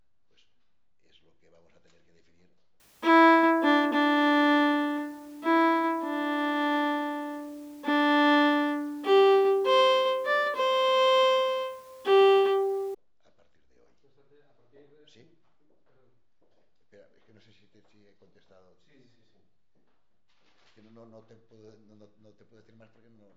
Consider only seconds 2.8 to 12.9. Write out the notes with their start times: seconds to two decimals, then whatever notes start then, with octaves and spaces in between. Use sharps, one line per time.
3.03 E4
3.63 D4
3.93 D4
5.44 E4
6.04 D4
7.85 D4
9.05 G4
9.66 C5
10.26 D5
10.56 C5
12.06 G4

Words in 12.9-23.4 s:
a partir de hoy. A partir de... ¿Sí? Espera, es que no sé si, te, si he contestado. Sí, sí, sí. Es que no, no, no, te, puedo, no, no, te puedo decir más porque no,